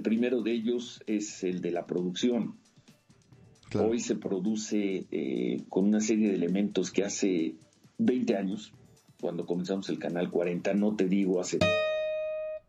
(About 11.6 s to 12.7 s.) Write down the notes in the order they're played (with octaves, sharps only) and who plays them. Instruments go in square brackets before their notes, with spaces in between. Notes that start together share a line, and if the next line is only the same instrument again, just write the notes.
[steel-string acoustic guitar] D#5